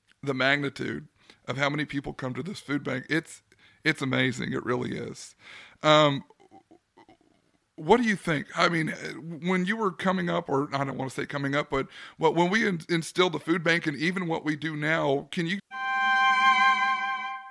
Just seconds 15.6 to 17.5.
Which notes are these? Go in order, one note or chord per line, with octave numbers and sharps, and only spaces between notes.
G5 C6